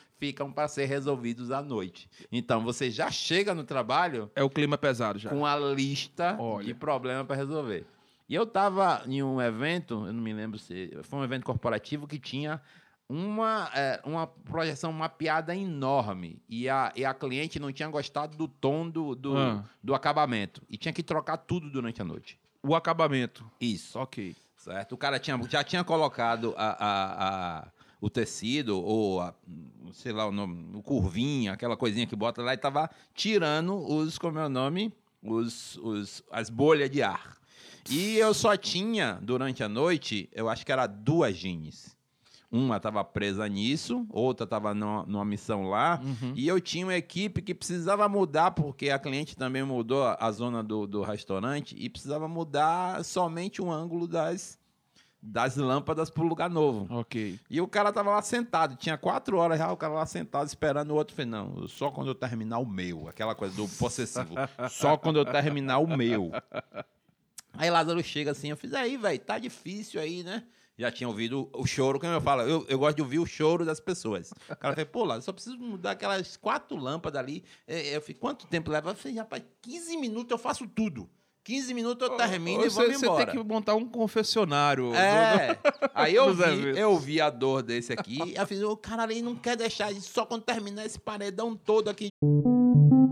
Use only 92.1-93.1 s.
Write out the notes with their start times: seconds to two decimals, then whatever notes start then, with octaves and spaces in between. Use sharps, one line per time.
92.22 D3
92.45 B3
92.74 D3
92.91 C4